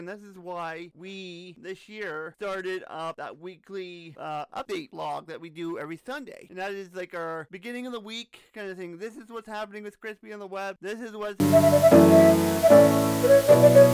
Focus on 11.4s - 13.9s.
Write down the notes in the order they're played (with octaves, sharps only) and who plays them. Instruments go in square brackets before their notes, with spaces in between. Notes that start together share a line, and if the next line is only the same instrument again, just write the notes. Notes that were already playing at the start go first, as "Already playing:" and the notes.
Already playing: [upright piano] G2 D3 F#3
[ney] E5
E5
D5
E5
[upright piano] F#2 E3 A3 [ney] D5
[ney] E5
E5
[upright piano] A2 E3 A3 C#4 [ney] D5
[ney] B4
C#5
[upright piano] B2 F#3 B3 E4 [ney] D5
[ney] D5
C#5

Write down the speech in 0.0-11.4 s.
and this is why we, this year, started up that weekly uh, update blog that we do every Sunday. And that is like our beginning of the week kind of thing. This is what's happening with Crispy on the web. This is what's